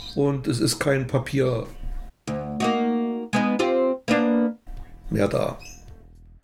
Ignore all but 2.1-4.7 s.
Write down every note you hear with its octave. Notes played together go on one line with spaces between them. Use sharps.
D2
A#3 D#4 F#4
G#3 B3 D#4
C4 F4 G4
A#3 B3 D4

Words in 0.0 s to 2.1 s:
und es ist kein Papier